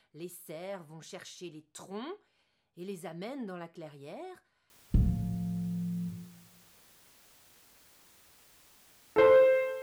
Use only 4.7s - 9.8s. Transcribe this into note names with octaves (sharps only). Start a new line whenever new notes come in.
A2 F3
A4 C5